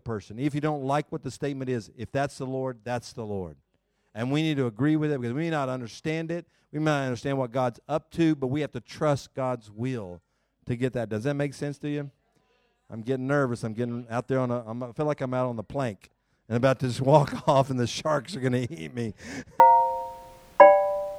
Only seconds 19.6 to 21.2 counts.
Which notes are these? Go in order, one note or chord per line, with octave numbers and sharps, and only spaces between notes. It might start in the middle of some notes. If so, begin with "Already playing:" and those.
Already playing: C5 F5 A#5
D5 G5 B5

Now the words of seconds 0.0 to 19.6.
person, if you don't like what the statement is, if that's the Lord, that's the Lord. And we need to agree with it because we may not understand it. We may not understand what God's up to, but we have to trust God's will to get that. Does that make sense to you? I'm getting nervous. I'm getting out there on a, I'm, I feel like I'm out on the plank and about to just walk off and the sharks are going to eat me.